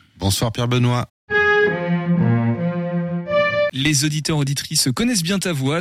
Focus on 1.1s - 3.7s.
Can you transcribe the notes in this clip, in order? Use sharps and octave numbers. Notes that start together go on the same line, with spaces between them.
G#4
F3
A#2
F3
D5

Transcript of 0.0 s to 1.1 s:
Bonsoir Pierre Benoît.